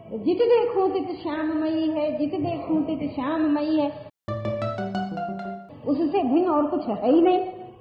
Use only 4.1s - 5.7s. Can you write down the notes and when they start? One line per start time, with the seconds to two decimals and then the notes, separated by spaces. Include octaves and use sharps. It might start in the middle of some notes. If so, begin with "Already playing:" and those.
4.28 A2 D5
4.45 A2 D5
4.62 A2 E5
4.78 G3 F#5
4.95 G3 F#5
5.11 E3
5.17 F5
5.28 G3
5.39 F5
5.45 G3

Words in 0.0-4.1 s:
जित देखूँ तित श्याममयी है जित देखूँ तित श्याममयी है